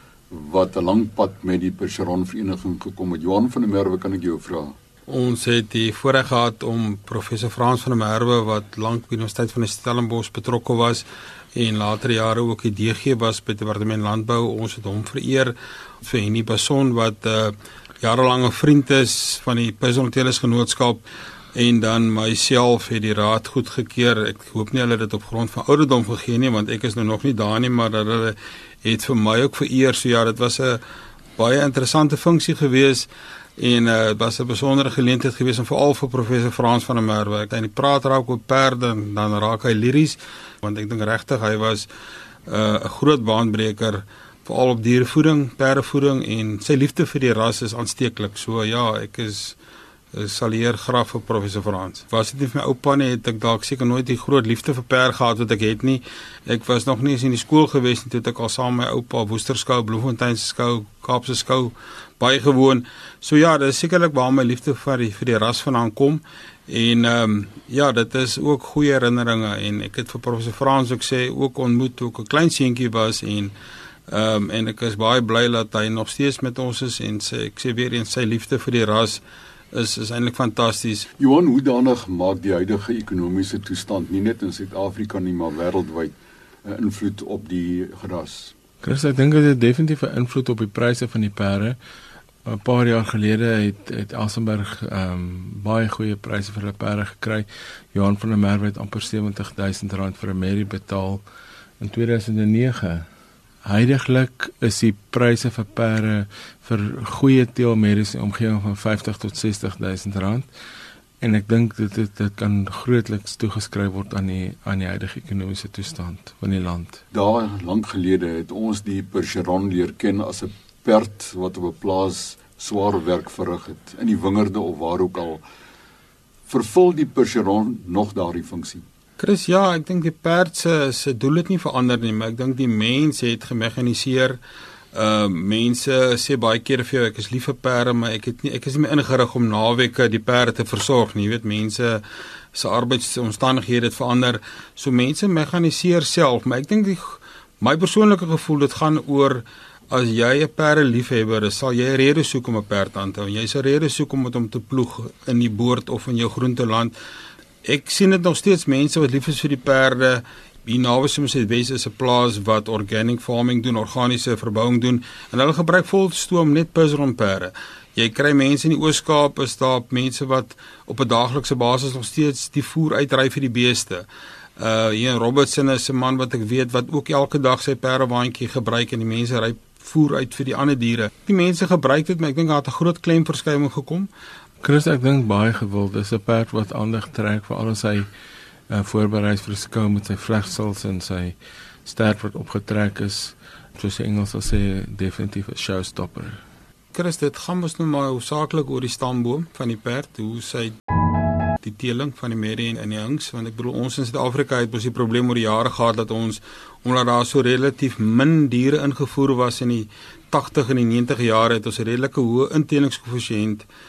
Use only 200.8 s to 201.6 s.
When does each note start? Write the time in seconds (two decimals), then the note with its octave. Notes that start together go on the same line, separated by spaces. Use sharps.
200.88 F#1 E2 D#3 G#5 B5
201.14 E5 G#5
201.40 E5 G#5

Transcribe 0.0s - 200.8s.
wat 'n lang pad met die Percheron vereniging gekom het. Johan van der Merwe, kan ek jou vra? Ons het die voorreg gehad om professor Frans van der Merwe wat lank by die Universiteit van Stellenbosch betrokke was en later jare ook die DG was by die Departement Landbou. Ons het hom vereer vir Henny Bason wat 'n uh, jarelange vriend is van die Percheron Genootskap en dan myself het die raad goedgekeur. Ek hoop nie hulle het dit op grond van ouderdom gegee nie want ek is nou nog nie daar nie, maar hulle het vir my ook vereer. So ja, dit was 'n baie interessante funksie geweest en uh, dit uh, was 'n besondere geleentheid geweest om veral vir professor Frans van der Merwe. Ek het praat raak oor perde en dan raak hy liries want ek dink regtig hy was uh, 'n uh, groot baanbreker veral op dierevoeding, perdevoeding en sy liefde vir die ras is aansteeklik. So ja, ek is Eh, sal hier graag vir professor Frans. Was dit nie vir my oupa nie, het ek dalk seker nooit die groot liefde vir per gehad wat ek het nie. Ek was nog nie eens in die skool gewees nie toe ek al saam met my oupa Woesterskou, Bloemfontein se skou, Kaapse skou baie gewoon. So ja, dit is sekerlik waar my liefde vir die vir die ras vandaan kom. En ehm um, ja, dit is ook goeie herinneringe en ek het vir professor Frans ook sê ook ontmoet toe ek 'n klein seentjie was en ehm um, en ek is baie bly dat hy nog steeds met ons is en sê ek sê weer eens sy liefde vir die ras is is eintlik fantasties. Johan, hoe danig maak die huidige ekonomiese toestand nie net in Suid-Afrika nie, maar wêreldwyd 'n uh, invloed op die gras? Chris, ek dink dit het definitief 'n invloed op die pryse van die perde. 'n Paar jaar gelede het het Elsenburg ehm um, baie goeie pryse vir hulle perde gekry. Johan van der Merwe het amper 70000 rand vir 'n Mary betaal in 2009. Heidiglik is die pryse vir perde vir goeie teelmediese omgewing van 50 tot 60000 rand en ek dink dit dit, dit kan grootliks toegeskryf word aan die aan die huidige ekonomiese toestand van die land. Daar lank gelede het ons die Percheron leer ken as 'n perd wat op 'n plaas swaar werk verrig het in die wingerde of waar ook al. Vervul die Percheron nog daardie funksie? Chris, ja, ek dink die perd se se doel het nie verander nie, maar ek dink die mens het gemekaniseer. Ehm uh, mense sê baie keer vir jou ek is lief vir perde, maar ek het nie ek is nie ingerig om naweke die perde te versorg nie. Jy weet mense se arbeidsomstandighede het verander. So mense mekaniseer self, maar ek dink die my persoonlike gevoel dit gaan oor as jy 'n perde liefhebber is, sal jy 'n rede soek om 'n perd aan te hou. Jy sal rede soek om met hom te ploeg in die boord of in jou groenteland ek sien dit nog steeds mense wat lief is vir die perde. Hier naby soms het Wes is 'n plaas wat organic farming doen, organiese verbouing doen en hulle gebruik volstoom net Percheron perde. Jy kry mense in die Oos-Kaap is daar mense wat op 'n daaglikse basis nog steeds die voer uitry vir die beeste. Uh hier in Robertson is 'n man wat ek weet wat ook elke dag sy perdewaandjie gebruik en die mense ry voer uit vir die ander diere. Die mense gebruik dit, maar ek dink daar het 'n groot klemverskywing gekom. Chris ek dink baie gewild. Is 'n perd wat aandag trek vir al sy uh, voorberei vir skou met sy vlegsels en sy stert wat opgetrek is. Soos die Engels sal sê definitief 'n showstopper. Chris dit gaan mos nou maar hoofsaaklik oor die stamboom van die perd hoe sy